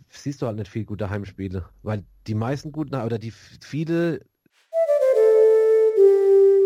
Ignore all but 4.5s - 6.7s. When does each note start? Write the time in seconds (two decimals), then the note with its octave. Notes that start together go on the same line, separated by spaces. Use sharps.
4.74 E5
4.87 D5
5.00 C5
5.15 A4
5.96 G4